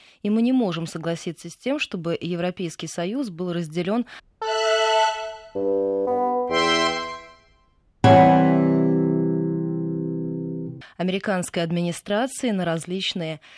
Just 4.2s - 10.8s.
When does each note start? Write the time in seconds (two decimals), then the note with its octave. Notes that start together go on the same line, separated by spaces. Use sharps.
4.41 A4 E5 F#6
5.55 G2
6.07 B3
6.50 E2 E5 G5 C6
8.04 C3 E3 G3 C#5 F#5 G#5